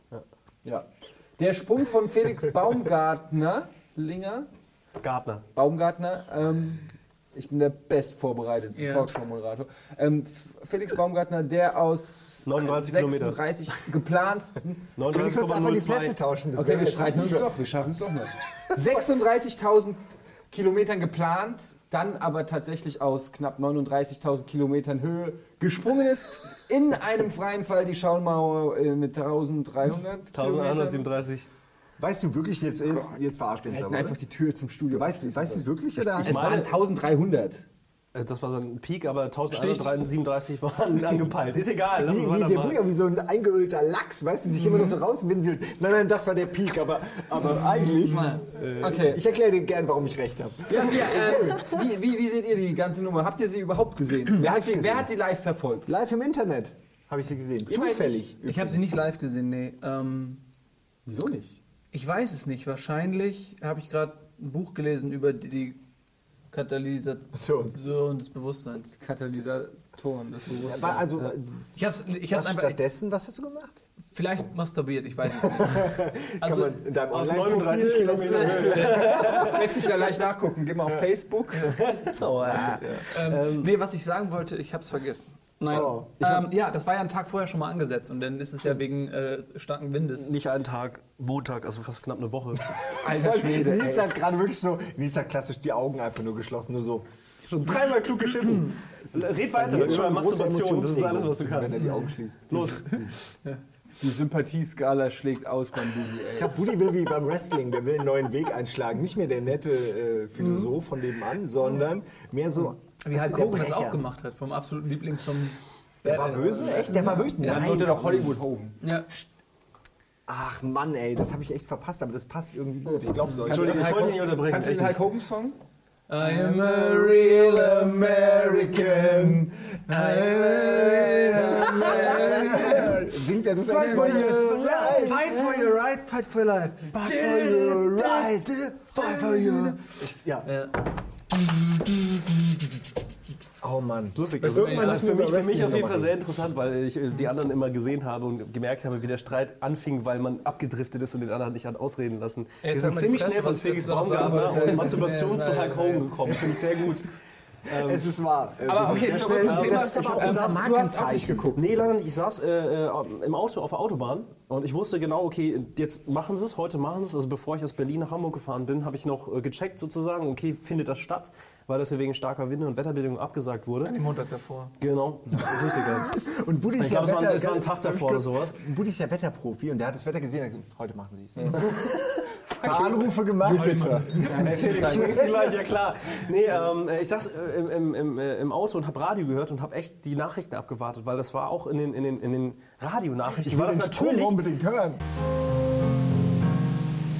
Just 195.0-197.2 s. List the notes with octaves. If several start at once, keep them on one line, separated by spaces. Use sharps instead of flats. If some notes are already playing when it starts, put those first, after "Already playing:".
Already playing: D#2
D#3 G#3 C4
C3
F3 A3
G#2
D#3 F#3 A#3